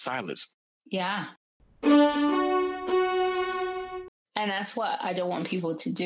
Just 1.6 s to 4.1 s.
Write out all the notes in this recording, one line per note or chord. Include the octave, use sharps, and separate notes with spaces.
D4
F#4
F#4